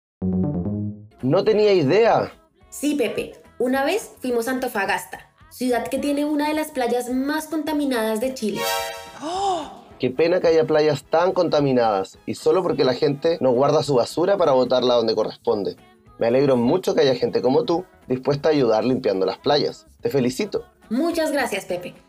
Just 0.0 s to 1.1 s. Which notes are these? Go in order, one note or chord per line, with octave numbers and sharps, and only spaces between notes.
F#2
F#2
D3
F2
G#2